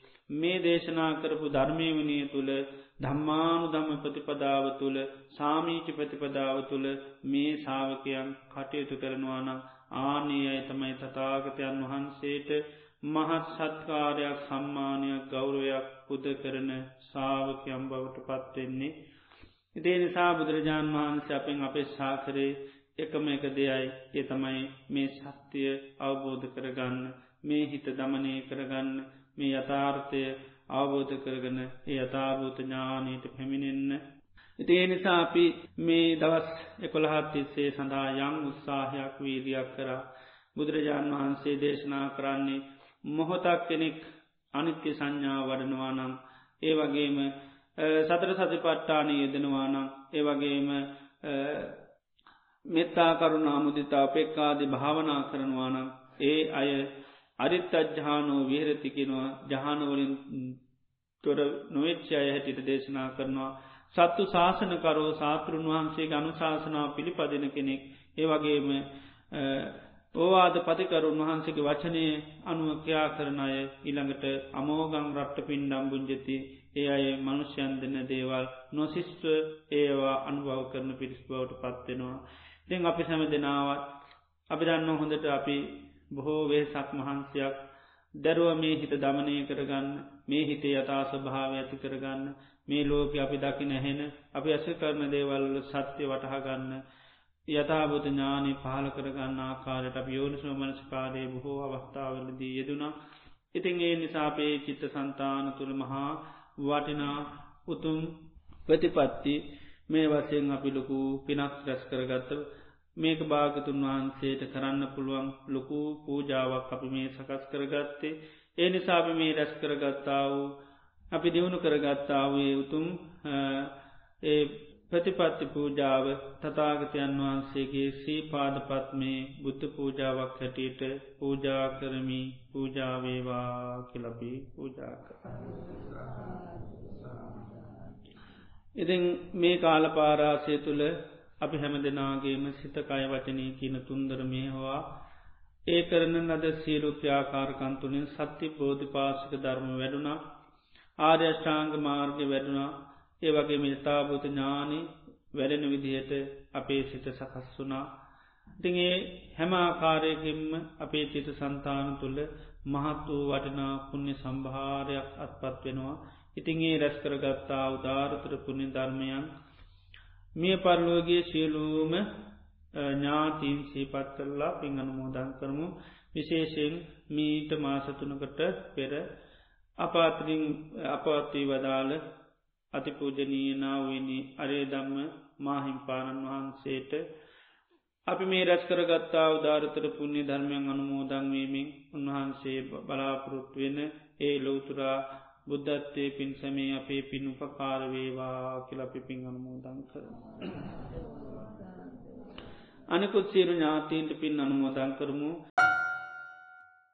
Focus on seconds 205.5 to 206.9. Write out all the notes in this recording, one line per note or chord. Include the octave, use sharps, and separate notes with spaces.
F#5 F6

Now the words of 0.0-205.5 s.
මේ දේශනා කරපු ධර්මයවනය තුළ ධම්මානු ධම්ම ප්‍රතිපදාව තුළ සාමීචි ප්‍රතිපදාව තුළ මේ සාාවකයන් කටයුතු කරනවානම් ආනී අය තමයි තතාගතයන් වහන්සේට මහත් සත්කාරයක් සම්මානයක් ගෞරවයක් පුද කරන සාාවකයම් බවට පත්වෙන්නේ. ඉදේ නිසා බුදුරජාණන් වහන්සේ අපෙන් අපේ ශාකරේ එකම එක දෙයයි ඒ තමයි මේ ශක්තිය අවබෝධ කරගන්න මේ හිත දමනය කරගන්න මේ යථාර්ථය අවබෝධ කරගන ඒ යථභූත ඥානීට පැමිණෙන්න. ඉති ඒ නිසා අපි මේ දවස් එකොළහත් තිස්සේ සඳහා යං උත්සාහයක් වීදයක් කරා බුදුරජාණන් වහන්සේ දේශනා කරන්නේ මොහොතක් කෙනෙක් අනිත්‍ය සංඥා වඩනවා නම් ඒ වගේම සතර සතිපට්ටානය යෙදෙනවානම් ඒ වගේම මෙත්තා කරුණා මුදිතා පෙක්කාදි භාවනා කරනවානම් ඒ අය අරිත් අජ්‍යානෝ විහරතිකෙනවා ජහනවලින් තොර නොවෙච්චය හැටිට දේශනා කරනවා. සත්තු ශාසනකරෝ සාතෘන් වහන්සේ ගනුශාසනාව පිළිපදින කෙනෙක්. ඒ වගේම ඕවාද පතිකරුන් වහන්සේගේ වචනය අනුව ක්‍යා කරන අය ඉළඟට අමෝගං රට්ට පින්ඩම් බුංජති ඒ අය මනුෂ්‍යන් දෙන දේවල් නොසිස්ව ඒවා අනුභව කරන පිරිස් බවට පත්වෙනවා. දෙං අපි සැම දෙනාවත් අපි දන්න හොඳට අපි බොහෝ වේසක් මහන්සයක්. දැරුව මේ හිත දමනය කරගන්න මේ හිතේ යථා ස්වභාව ඇති කරගන්න මේ ලෝක අපි දකි නැහෙන අපි ඇස කරන දේවල් සත්‍යය වටහාගන්න යථභූත ඥානී පහල කරගන්න ආකාරයට අප යෝනිසෝ මනස්කාරය බොහෝ අවස්ථාවලදී යෙදුනා ඉතින් ඒ නිසාපේ චිත්ත සන්තාන තුළ මහා වටිනා උතුම් ප්‍රතිපත්ති මේ වසයෙන් අපි ලොකු පිනක් රැස් කරගත්ත මේක භාගතුන් වහන්සේට කරන්න පුළුවන් ලොකු පූජාවක් අපි මේ සකස් කරගත්තේ ඒ නිසාපි මේ රැස් කරගත්තා වූ අපි දියුණු කරගත්තාවේ උතුම් ඒ ප්‍රතිපත්ති පූජාව තතාගතයන් වහන්සේගේ සී පාදපත් මේ බුද්ධ පූජාවක් හැටියට පූජා කරමි පූජාවේවා කිලබි පූජා කර. ඉතින් මේ කාල පාරාසය තුළ අපි හැම දෙනාගේම සිතකය වචනය කියන තුන්දර මේ හවා ඒ කරන ලද සීරුප්‍යාකාරකන්තුනින් සත්‍ය බෝධි පාසික ධර්ම වැඩුණා. ආර්යෂ්ඨාංග මාර්ග වැඩුණා. ඒ වගේ මිතාභූත ඥානි වැඩෙන විදිහට අපේ සිත සකස් වුනා තිගේ හැම ආකාරයකින්ම අපේ චිත සන්තාන තුළ මහත් වූ වටිනා පුුණ්‍ය සම්භාරයක් අත්පත් වෙනවා. ඉතින්ගේ රැස් කරගත්තා උදාරතර පුුණි ධර්මයන් මිය පරලුවගේ සියලූම ඥාතීන් සීපත් කරලා පින් අනුමෝදන් කරමු. විශේෂයෙන් මීට මාසතුනකට පෙර අපාතරින් අපවත්වී වදාළ අතිපූජනීයනාවනි අරේ දම්ම මාහිම්පාණන් වහන්සේට අපි මේ රැස් කරගත්තා උදාරතර පුුණ්‍ය ධර්මයන් අනුමෝදංවීමෙන් උන්වහන්සේ බලාපොරොත්තු වෙන ඒ ලෝතුරා බුද්ධත්වය පින් සමේ අපේ පින් උපකාරවේවා කියලපි පින් අනුමෝදං කර. අනිකුත් සීරු ඥාතීන්ට පින් අනුමෝදං කරමු